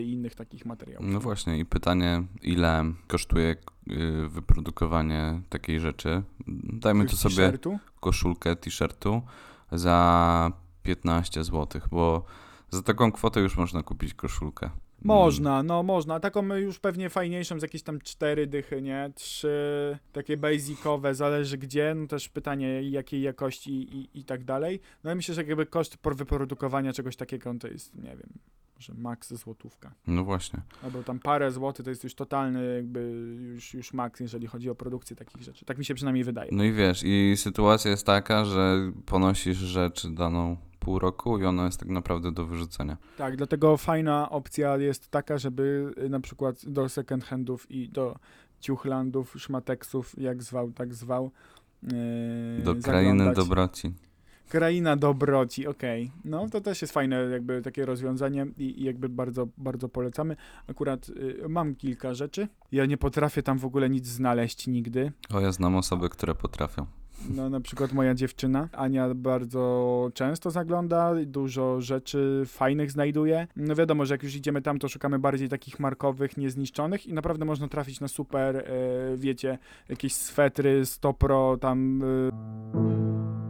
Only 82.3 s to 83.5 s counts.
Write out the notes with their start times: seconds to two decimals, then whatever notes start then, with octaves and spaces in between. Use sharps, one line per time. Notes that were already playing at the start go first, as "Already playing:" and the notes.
Already playing: A2
82.74 A2 E3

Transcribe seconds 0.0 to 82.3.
i innych takich materiałów. No właśnie, i pytanie, ile kosztuje y, wyprodukowanie takiej rzeczy? Dajmy to sobie koszulkę t-shirtu za 15 zł, bo za taką kwotę już można kupić koszulkę. Można, no można. Taką już pewnie fajniejszą z jakieś tam cztery dychy, nie? Trzy takie basicowe, zależy gdzie, no też pytanie jakiej jakości i, i tak dalej. No i myślę, że jakby koszt wyprodukowania czegoś takiego to jest, nie wiem, może maks złotówka. No właśnie. Albo tam parę złotych to jest już totalny jakby już, już maks, jeżeli chodzi o produkcję takich rzeczy. Tak mi się przynajmniej wydaje. No i wiesz, i sytuacja jest taka, że ponosisz rzecz daną pół roku i ona jest tak naprawdę do wyrzucenia. Tak, dlatego fajna opcja jest taka, żeby y, na przykład do second handów i do ciuchlandów, szmateksów, jak zwał, tak zwał. Yy, Do krainy zaglądać. dobroci. Kraina dobroci, okej. No to też jest fajne jakby takie rozwiązanie i, i jakby bardzo, bardzo polecamy. Akurat y, mam kilka rzeczy. Ja nie potrafię tam w ogóle nic znaleźć nigdy. O, ja znam osoby, które potrafią. No na przykład moja dziewczyna, Ania bardzo często zagląda, dużo rzeczy fajnych znajduje. No wiadomo, że jak już idziemy tam, to szukamy bardziej takich markowych, niezniszczonych i naprawdę można trafić na super, e, wiecie, jakieś swetry stopro tam e,